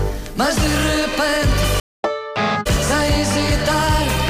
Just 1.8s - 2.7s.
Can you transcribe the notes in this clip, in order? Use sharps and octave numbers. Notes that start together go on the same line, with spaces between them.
A4 D5
E2 A2 G#3 G#4